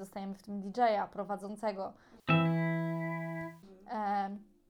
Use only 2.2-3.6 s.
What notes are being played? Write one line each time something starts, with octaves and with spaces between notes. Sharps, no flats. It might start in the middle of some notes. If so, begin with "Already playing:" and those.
E3 C4 E5
E4